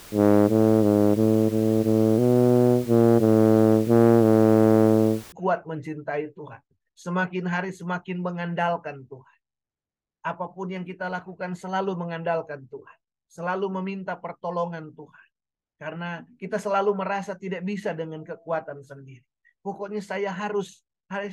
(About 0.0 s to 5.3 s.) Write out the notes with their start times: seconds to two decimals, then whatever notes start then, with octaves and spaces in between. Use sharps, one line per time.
0.15 G#2
0.49 A2
0.83 G#2
1.17 A2
1.51 A2
1.85 A2
2.18 B2
2.87 A#2
3.21 A2
3.89 A#2
4.23 A2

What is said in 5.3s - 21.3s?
kuat mencintai Tuhan. Semakin hari semakin mengandalkan Tuhan. Apa pun yang kita lakukan selalu mengandalkan Tuhan. Selalu meminta pertolongan Tuhan. Karena kita selalu merasa tidak bisa dengan kekuatan sendiri. Pokoknya saya harus saya